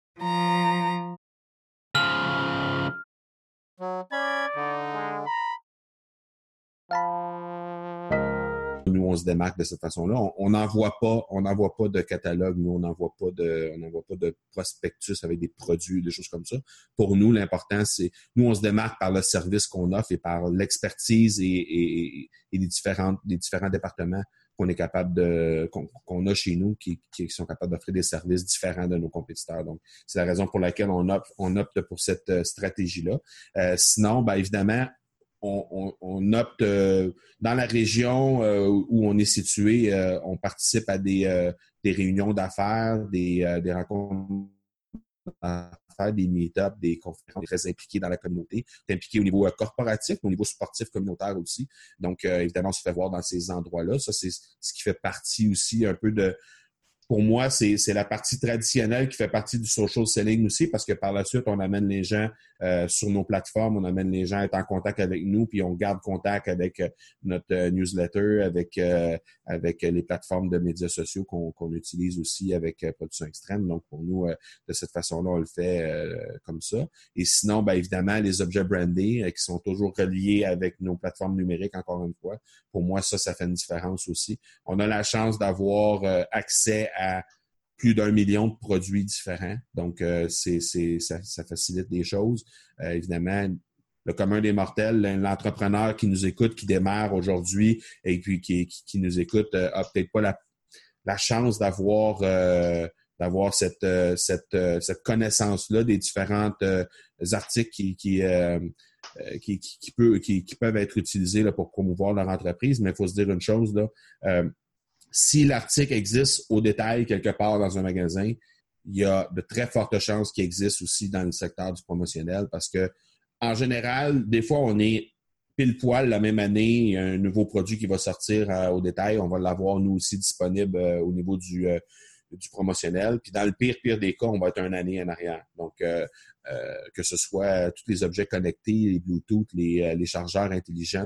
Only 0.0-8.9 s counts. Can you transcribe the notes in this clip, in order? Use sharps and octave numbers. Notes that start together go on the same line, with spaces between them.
F3 A#5
C#3 F3 F6
F#3
C#4 D5 B5 G#6
D3 D#4
G#3
A#5 B5
F3 F5 A5 B5
C#2 A#4 D#5 B6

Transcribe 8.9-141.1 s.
Nous, on se démarque de cette façon-là. On n'envoie pas, on n'envoie pas de catalogue. Nous, on n'envoie pas de, on n'envoie pas de prospectus avec des produits, des choses comme ça. Pour nous, l'important, c'est, nous, on se démarque par le service qu'on offre et par l'expertise et, et, et, les différents, les différents départements qu'on est capable de, qu'on a chez nous qui, qui sont capables d'offrir des services différents de nos compétiteurs. Donc, c'est la raison pour laquelle on opte, on opte pour cette euh, stratégie-là. Euh, sinon, ben, évidemment, on, opte euh, dans la région euh, où on est situé, euh, on participe à des, des réunions d'affaires, des, des rencontres d'affaires, des meet-ups, des conférences très impliqués dans la communauté, impliqué au niveau corporatif, au niveau sportif communautaire aussi. Donc, évidemment, on se fait voir dans ces endroits-là. Ça, c'est ce qui fait partie aussi un peu de, pour moi, c'est la partie traditionnelle qui fait partie du social selling aussi, parce que par la suite, on amène les gens euh, sur nos plateformes, on amène les gens à être en contact avec nous, puis on garde contact avec euh, notre euh, newsletter, avec avec les plateformes de médias sociaux qu'on utilise aussi avec Production Extrême. Donc, pour nous, de cette façon-là, on le fait comme ça. Et sinon, ben, évidemment, les objets brandés qui sont toujours reliés avec nos plateformes numériques, encore une fois. Pour moi, ça, ça fait une différence aussi. On a la chance d'avoir accès à à plus d'un million de produits différents. Donc, euh, c'est, ça, facilite des choses. Euh, évidemment, le commun des mortels, l'entrepreneur qui nous écoute, qui démarre aujourd'hui et puis qui, qui, nous écoute, euh, a peut-être pas la, la chance d'avoir d'avoir cette, cette, cette connaissance-là des différentes articles qui, qui, qui, qui, peut, qui, peuvent être utilisés là, pour promouvoir leur entreprise. Mais il faut se dire une chose, là, si l'article existe au détail quelque part dans un magasin, il y a de très fortes chances qu'il existe aussi dans le secteur du promotionnel parce que, en général, des fois, on est pile poil la même année, il y a un nouveau produit qui va sortir euh, au détail, on va l'avoir nous aussi disponible euh, au niveau du, euh, du promotionnel. Puis dans le pire, pire des cas, on va être une année en arrière. Donc, euh, euh, que ce soit tous les objets connectés, les Bluetooth, les, euh, les chargeurs intelligents,